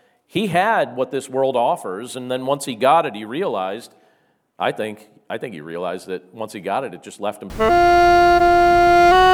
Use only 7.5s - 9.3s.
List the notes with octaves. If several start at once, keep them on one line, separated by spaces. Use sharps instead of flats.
A3
F4
F4
F#4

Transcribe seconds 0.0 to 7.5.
He had what this world offers, and then once he got it, he realized, I think, I think he realized that once he got it, it just left him